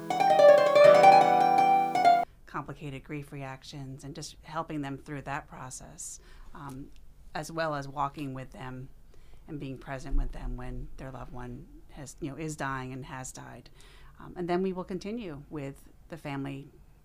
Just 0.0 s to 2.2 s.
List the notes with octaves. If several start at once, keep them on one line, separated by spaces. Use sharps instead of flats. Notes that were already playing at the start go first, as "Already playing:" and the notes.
Already playing: E3 G#3
F#5
G5
D#5
D5
C#5
C5
C#5
D5
E3 G3 B3 D#5
F#5
G5
G#5
F#5
G5
G5
F#5
F5